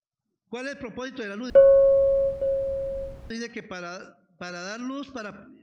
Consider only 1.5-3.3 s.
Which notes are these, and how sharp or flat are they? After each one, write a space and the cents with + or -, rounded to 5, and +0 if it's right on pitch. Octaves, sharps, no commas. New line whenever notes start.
C#5 -25
C#5 -35